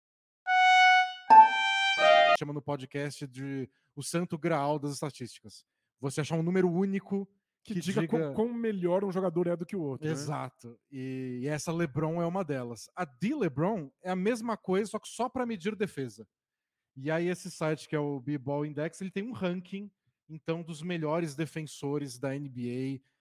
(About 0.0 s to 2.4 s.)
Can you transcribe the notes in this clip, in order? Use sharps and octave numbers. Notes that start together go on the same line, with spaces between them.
F#5
G5 A5
D#5 F5